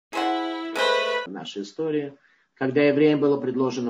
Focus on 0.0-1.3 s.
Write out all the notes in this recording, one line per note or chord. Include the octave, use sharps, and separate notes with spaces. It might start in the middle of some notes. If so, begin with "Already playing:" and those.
E4 G#4 C5 F#5
G#3 A3 B4 C5 B5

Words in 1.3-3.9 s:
в нашей истории. Когда евреям было предложено